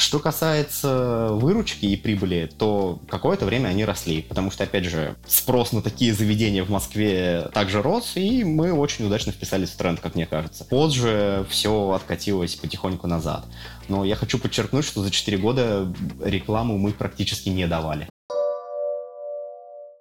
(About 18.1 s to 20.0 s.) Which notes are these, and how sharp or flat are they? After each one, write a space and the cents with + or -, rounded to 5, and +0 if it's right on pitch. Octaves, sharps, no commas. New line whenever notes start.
B4 +5 D5 -10 F5 +20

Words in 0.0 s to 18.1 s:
Что касается выручки и прибыли, то какое-то время они росли, потому что, опять же, спрос на такие заведения в Москве также рос, и мы очень удачно вписались в тренд тренд, как мне кажется. Позже все откатилось потихоньку назад. Но я хочу подчеркнуть, что за 4 года рекламу мы практически не давали.